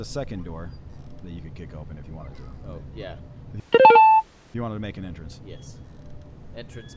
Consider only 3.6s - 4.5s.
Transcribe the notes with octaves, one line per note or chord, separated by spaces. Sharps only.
A#4
C5
A5
A#4
A5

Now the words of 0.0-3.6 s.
second door that you could kick open if you wanted to. Oh, yeah. If